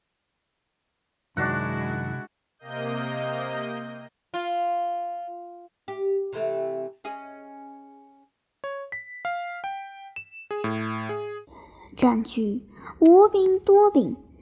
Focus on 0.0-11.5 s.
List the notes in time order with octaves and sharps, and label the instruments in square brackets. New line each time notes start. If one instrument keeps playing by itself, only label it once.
[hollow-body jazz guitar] F#2 D#3 [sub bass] C3 [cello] G#3 E4 [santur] D4 F#4 F#5
[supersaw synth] C3 A#3 D#5 G6
[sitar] F4
[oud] G4
C3 E3 A3
C#4 G#4 D#5
[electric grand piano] C#5
B6
F5
G5
E7
G#4
A2
G#4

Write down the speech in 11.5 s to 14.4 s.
占据吴兵多禀。